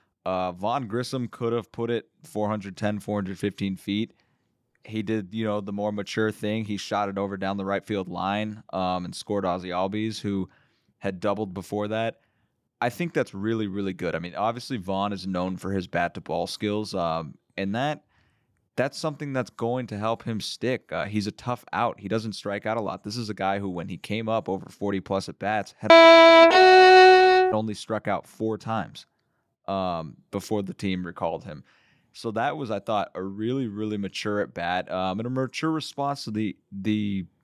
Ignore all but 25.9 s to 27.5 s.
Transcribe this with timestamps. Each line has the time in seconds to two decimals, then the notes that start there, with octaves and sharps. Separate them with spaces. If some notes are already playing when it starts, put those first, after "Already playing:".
Already playing: E4
26.52 F#4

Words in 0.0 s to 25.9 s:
Uh, Vaughn Grissom could have put it 410, 415 feet. He did, you know, the more mature thing. He shot it over down the right field line um, and scored Ozzie Albies, who had doubled before that. I think that's really, really good. I mean, obviously Vaughn is known for his bat to ball skills, um, and that that's something that's going to help him stick. Uh, he's a tough out. He doesn't strike out a lot. This is a guy who, when he came up over 40 plus at bats, had